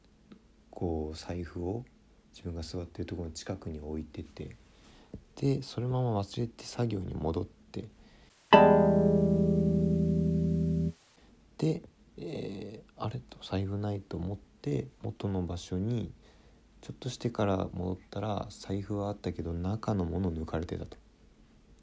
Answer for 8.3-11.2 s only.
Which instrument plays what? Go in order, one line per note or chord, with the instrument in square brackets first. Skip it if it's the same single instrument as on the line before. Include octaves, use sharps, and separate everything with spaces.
[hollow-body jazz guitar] E2 G3 G#3 A5 B5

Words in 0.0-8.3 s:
こう財布を自分が座ってるところの近くに置いててでそのまま忘れて作業に戻って